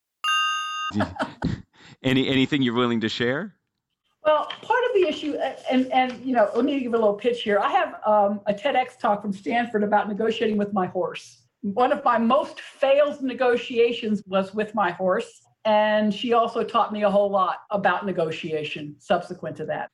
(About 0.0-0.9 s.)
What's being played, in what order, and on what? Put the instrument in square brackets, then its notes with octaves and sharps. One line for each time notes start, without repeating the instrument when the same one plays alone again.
[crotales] D#6 G6 F7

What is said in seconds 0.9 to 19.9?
do. Any anything you're willing to share? Well, part of the issue, and and you know, let me give a little pitch here. I have um, a TEDx talk from Stanford about negotiating with my horse. One of my most failed negotiations was with my horse, and she also taught me a whole lot about negotiation. Subsequent to that,